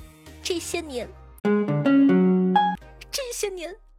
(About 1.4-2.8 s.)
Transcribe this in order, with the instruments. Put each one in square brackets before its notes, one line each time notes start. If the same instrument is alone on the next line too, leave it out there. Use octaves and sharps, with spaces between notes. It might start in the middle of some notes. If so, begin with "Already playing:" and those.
[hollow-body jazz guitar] G#3
D3
C#4
F#3
G#5